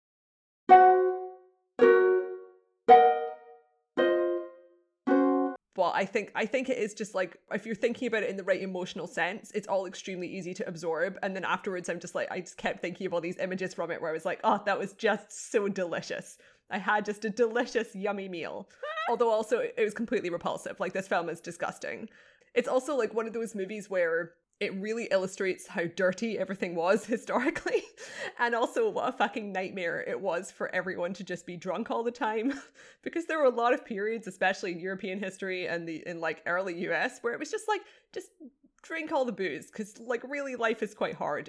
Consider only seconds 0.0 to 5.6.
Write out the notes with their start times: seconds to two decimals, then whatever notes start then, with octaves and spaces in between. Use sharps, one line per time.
0.69 F#4 C5 F#5
1.79 F#4 A#4 C#5
2.88 A#4 D#5 F#5
3.97 F4 C5 D#5
5.07 C#4 F#4 C5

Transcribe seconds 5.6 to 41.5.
but I think I think it is just like if you're thinking about it in the right emotional sense, it's all extremely easy to absorb. And then afterwards, I'm just like I just kept thinking of all these images from it where I was like, oh, that was just so delicious. I had just a delicious, yummy meal. Although also it was completely repulsive. Like this film is disgusting. It's also like one of those movies where it really illustrates how dirty everything was historically and also what a fucking nightmare it was for everyone to just be drunk all the time. Because there were a lot of periods especially in european history and the in like early us where it was just like just drink all the booze because like really life is quite hard.